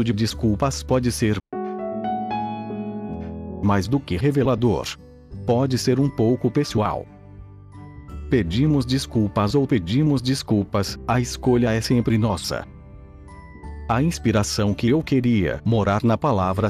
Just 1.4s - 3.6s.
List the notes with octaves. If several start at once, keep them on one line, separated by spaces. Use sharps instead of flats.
G#3 F#4
E5
A2
F#5
A2 G#5
G#3
E2
F#3